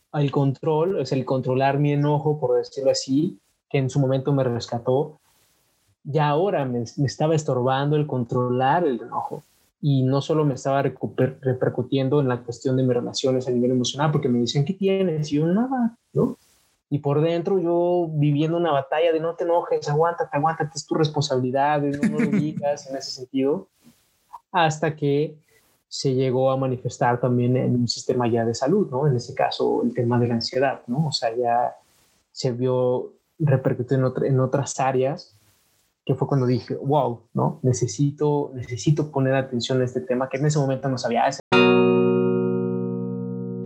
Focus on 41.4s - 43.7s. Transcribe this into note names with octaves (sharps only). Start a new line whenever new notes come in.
B2 F#3 F#4 A#4 D#6 F6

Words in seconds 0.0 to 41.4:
el control, es el controlar mi enojo, por decirlo así, que en su momento me rescató, ya ahora me, estaba estorbando el controlar el enojo. Y no solo me estaba repercutiendo en la cuestión de mis relaciones a nivel emocional, porque me decían, ¿qué tienes? Y yo, nada, ¿no? y por dentro yo viviendo una batalla de no te enojes, aguántate, aguántate, es tu responsabilidad, no, no lo digas en ese sentido, hasta que se llegó a manifestar también en un sistema ya de salud, ¿no? En ese caso, el tema de la ansiedad, ¿no? O sea, ya se vio repercutir en, en otras áreas, que fue cuando dije, wow, ¿no? Necesito, necesito poner atención a este tema, que en ese momento no sabía, ah, es